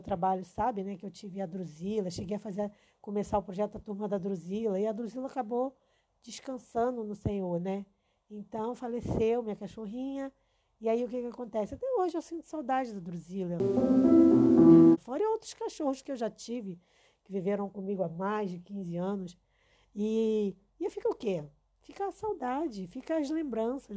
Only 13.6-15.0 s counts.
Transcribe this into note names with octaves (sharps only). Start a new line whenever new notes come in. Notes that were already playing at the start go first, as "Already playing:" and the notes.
Already playing: B2 G3
C4
E4
B2
E3